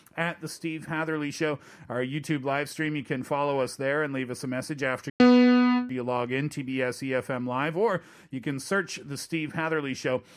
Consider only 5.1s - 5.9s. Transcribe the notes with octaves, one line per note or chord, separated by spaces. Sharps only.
B3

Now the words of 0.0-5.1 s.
at The Steve Hatherly Show. Our YouTube live stream, you can follow us there and leave us a message after